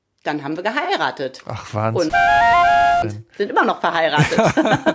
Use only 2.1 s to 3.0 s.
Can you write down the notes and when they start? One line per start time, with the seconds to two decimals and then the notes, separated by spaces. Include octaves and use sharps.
2.13 F5 G5
2.27 G#5
2.41 A#5
2.54 C6
2.64 G5
2.68 G#5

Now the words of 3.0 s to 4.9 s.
Und sind immer noch verheiratet.